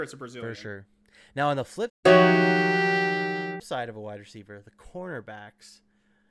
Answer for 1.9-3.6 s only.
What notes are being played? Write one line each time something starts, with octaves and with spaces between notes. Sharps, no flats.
D#3 F3 F#3 D#4 F#4 G4 C#5 E5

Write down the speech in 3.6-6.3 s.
side of a wide receiver, the cornerbacks,